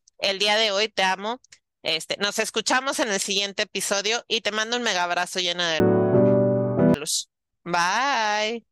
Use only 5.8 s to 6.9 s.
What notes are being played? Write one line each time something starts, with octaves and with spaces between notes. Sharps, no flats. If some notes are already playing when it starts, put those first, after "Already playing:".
Already playing: A2 F#3 B3 D4 F#4
B2 G3 D4
E3 G3 B3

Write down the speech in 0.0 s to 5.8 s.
el día de hoy te amo. Este, nos escuchamos en el siguiente episodio y te mando un mega abrazo lleno de